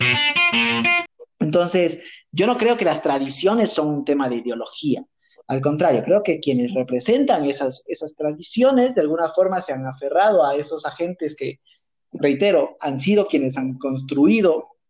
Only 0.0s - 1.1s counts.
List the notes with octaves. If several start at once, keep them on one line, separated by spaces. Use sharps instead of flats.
B2
D4
F4
A#2
F4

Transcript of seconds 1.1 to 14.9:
Entonces, yo no creo que las tradiciones son un tema de ideología. Al contrario, creo que quienes representan esas, esas tradiciones de alguna forma se han aferrado a esos agentes que, reitero, han sido quienes han construido